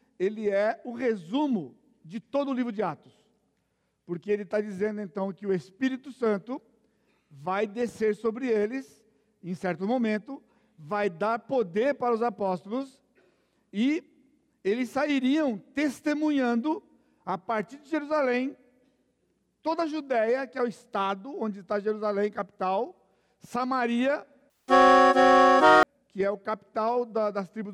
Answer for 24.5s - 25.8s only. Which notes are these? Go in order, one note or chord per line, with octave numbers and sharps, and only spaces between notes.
C4 F#4 C#5
C4 F#4 C#5
D#4 F#4 A#4 D#5